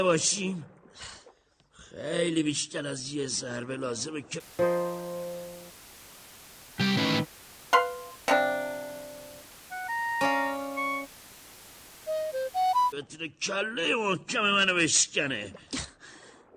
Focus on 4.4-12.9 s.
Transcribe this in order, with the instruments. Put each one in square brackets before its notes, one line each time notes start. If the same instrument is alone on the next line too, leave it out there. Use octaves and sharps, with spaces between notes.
[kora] F3 A#4 C5 D#5
[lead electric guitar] C2 G3 [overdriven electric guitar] G4 G5
[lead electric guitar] A2 C#4 [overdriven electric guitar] D#3 B4
[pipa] B4 F5 C6
C3 F3 D4
[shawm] F#5
A#5
[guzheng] C#4 D5 F5
[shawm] C#6
[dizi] D#5
C5
F#5
B5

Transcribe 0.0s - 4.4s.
باشیم؟ خیلی بیشتر از یه ضربه لازمه که